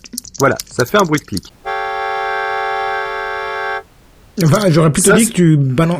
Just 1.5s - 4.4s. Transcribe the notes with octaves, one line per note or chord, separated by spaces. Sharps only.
G4 A4 C#5 F5 G5